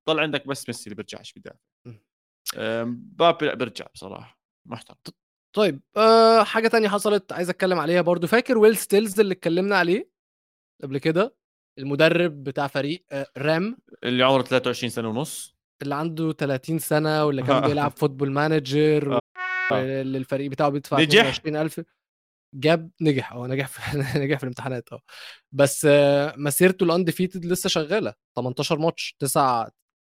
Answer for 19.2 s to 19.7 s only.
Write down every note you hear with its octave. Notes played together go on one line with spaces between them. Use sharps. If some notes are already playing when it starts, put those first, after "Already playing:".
F#4